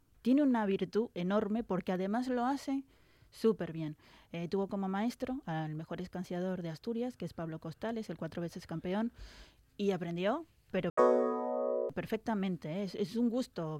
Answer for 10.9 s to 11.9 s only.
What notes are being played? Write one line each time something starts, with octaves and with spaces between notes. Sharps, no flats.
B3 F#4 A4 B4 C#5 D#5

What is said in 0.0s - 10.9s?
Tiene una virtud enorme porque además lo hace súper bien. Eh, tuvo como maestro al mejor escanciador de Asturias, que es Pablo Costales, el cuatro veces campeón, y aprendió, pero